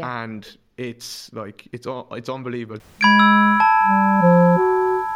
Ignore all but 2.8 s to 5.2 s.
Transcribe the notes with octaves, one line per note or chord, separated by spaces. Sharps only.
G#3 B5 G#6 D7
E6
A5
G3
F3
F#4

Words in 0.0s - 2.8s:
Yeah. and it's like it's it's unbelievable.